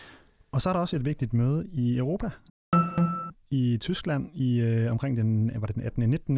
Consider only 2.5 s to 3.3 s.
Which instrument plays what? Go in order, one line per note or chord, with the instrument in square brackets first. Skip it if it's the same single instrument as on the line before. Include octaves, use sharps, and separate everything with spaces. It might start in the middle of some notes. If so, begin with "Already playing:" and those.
[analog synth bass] F3 [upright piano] E6
[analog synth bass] F3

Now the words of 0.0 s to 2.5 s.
Og så er der også et vigtigt møde i Europa,